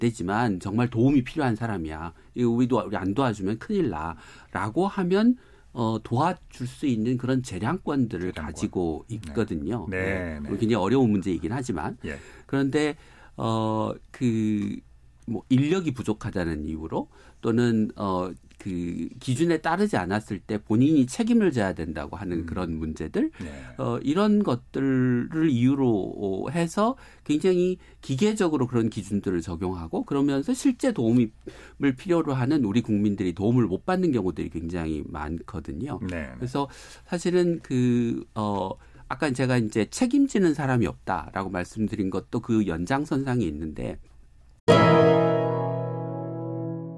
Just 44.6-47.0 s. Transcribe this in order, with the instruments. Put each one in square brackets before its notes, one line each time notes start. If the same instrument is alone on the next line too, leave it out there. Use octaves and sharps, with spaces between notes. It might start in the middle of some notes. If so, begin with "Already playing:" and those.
[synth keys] B2 E3 C#4 [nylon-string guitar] A#4 D#5 E5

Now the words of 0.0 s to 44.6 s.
되지만 정말 도움이 필요한 사람이야. 이거 우리도 우리 안 도와주면 큰일 나라고 하면 어 도와줄 수 있는 그런 재량권들을 재량권. 가지고 있거든요. 네. 네, 네. 굉장히 어려운 문제이긴 하지만 예. 그런데 어그뭐 인력이 부족하다는 이유로 또는 어그 기준에 따르지 않았을 때 본인이 책임을 져야 된다고 하는 그런 문제들 네. 어 이런 것들을 이유로 해서 굉장히 기계적으로 그런 기준들을 적용하고 그러면서 실제 도움을 필요로 하는 우리 국민들이 도움을 못 받는 경우들이 굉장히 많거든요. 네. 그래서 사실은 그, 어, 아까 제가 이제 책임지는 사람이 없다라고 말씀드린 것도 그 연장선상에 있는데